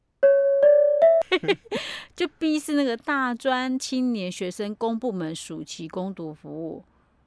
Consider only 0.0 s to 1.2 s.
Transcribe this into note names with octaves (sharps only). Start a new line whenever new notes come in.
C#5
D5
E5